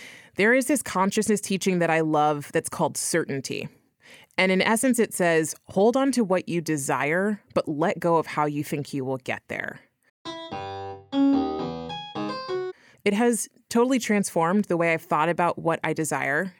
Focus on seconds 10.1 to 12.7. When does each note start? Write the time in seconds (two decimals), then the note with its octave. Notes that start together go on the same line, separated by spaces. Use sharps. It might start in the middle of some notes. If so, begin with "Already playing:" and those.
10.26 E4
10.52 G2
11.13 C#4
11.33 D#2
11.59 E2
11.89 G#5
12.15 G#2
12.29 C5
12.48 F#4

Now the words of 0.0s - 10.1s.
There is this consciousness teaching that I love that's called certainty. And in essence, it says hold on to what you desire, but let go of how you think you will get there.